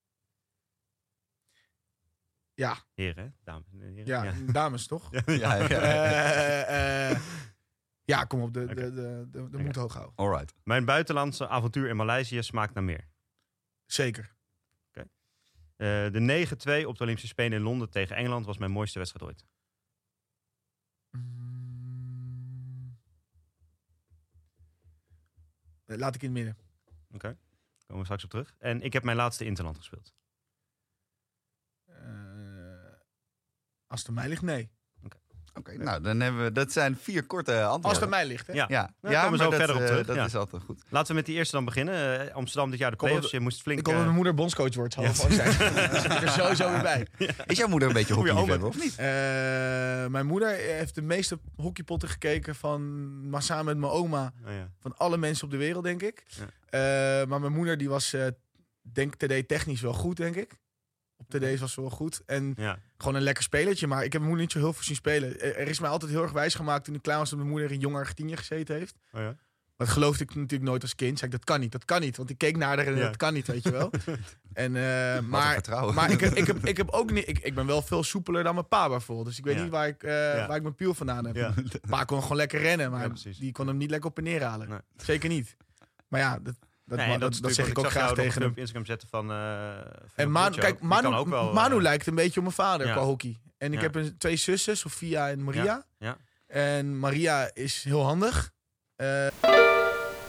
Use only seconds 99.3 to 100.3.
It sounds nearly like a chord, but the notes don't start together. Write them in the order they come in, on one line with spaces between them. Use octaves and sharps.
E5 G4 D5 A#4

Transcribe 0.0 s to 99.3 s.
Ja, Heren, dames en heren. ja, dames toch? ja, ja, ja. Eh, eh, ja, kom op, de, de, de, de, moed hoog houden. Alright. Mijn buitenlandse avontuur in Maleisië smaakt naar meer. Zeker. Eh, de 9-2 op de Olympische Spelen in Londen tegen Engeland was mijn mooiste wedstrijd ooit. Mm. Eh, Laat ik in het midden. Oké, komen we straks op terug. En ik heb mijn laatste Interland gespeeld. Als het aan mij ligt, nee. Oké, nou dan hebben we, dat zijn vier korte antwoorden. Als het aan mij ligt, hè? Ja. Ja, Daar komen we maar zo dat, verder op eh, terug, Dat ja. is altijd goed. Laten we met die eerste dan beginnen. Eh, Amsterdam dit jaar de Kom play-offs. Je moest flink... Ik dat eh, mijn moeder bondscoach wordt. Ja. ja. zijn. Dan zit ik er sowieso weer bij. Is jouw moeder een beetje hockeyliefhebber of niet? Eh, mijn moeder heeft de meeste hockeypotten gekeken van, maar samen met mijn oma, oh ja. van alle mensen op de wereld, denk ik. Eh, maar mijn moeder die was, eh denk TD technisch wel goed, denk ik. Op TD's was ze wel goed. En Ja. gewoon een lekker spelertje. Maar ik heb mijn moeder niet zo heel veel zien spelen. Er is mij altijd heel erg wijs gemaakt toen ik klaar was dat mijn moeder in jong Argentinië gezeten heeft. Oh ja. Dat geloofde ik natuurlijk nooit als kind. Zei ik, dat kan niet, dat kan niet. Want ik keek naar haar en Ja. dat kan niet, weet je wel. En, eh, een maar maar ik, ik, heb, ik heb ook niet. Ik, ik ben wel veel soepeler dan mijn pa bijvoorbeeld. Dus ik weet Ja. niet waar ik, eh, Ja. waar ik mijn piel vandaan heb. Pa kon gewoon lekker rennen, maar die kon hem niet lekker op en neer halen. Nee. Zeker niet. Maar ja, dat, dat, Nee, dat, dat, zeg ik ook graag tegen hem. op Instagram zetten van... eh, van En Manu, kijk, Manu, wel, Manu eh, lijkt een beetje op mijn vader Ja. qua hockey. En ik Ja. heb een, twee zussen, Sofia en Maria. ja. En Maria is heel handig. Eh,